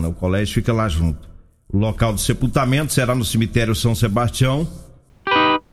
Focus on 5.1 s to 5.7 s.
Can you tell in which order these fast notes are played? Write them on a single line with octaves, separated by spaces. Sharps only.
G4 B4 D#4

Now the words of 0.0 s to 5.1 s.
né? O colégio fica lá junto. O local do sepultamento será no cemitério São Sebastião,